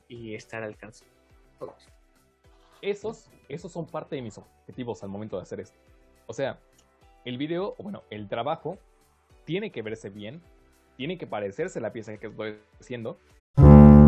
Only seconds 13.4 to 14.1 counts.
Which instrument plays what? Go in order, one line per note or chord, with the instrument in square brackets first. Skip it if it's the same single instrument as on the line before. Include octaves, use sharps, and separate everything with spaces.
[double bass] D2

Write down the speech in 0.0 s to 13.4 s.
Y estar al alcance todos. Esos, esos son parte de mis objetivos al momento de hacer esto. O sea, el video, bueno, el trabajo tiene que verse bien, tiene que parecerse la pieza que estoy haciendo,